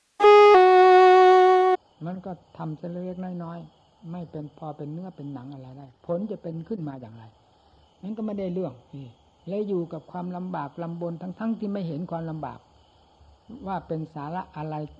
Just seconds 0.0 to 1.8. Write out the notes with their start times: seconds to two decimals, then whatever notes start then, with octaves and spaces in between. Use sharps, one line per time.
0.21 G#4
0.54 F#4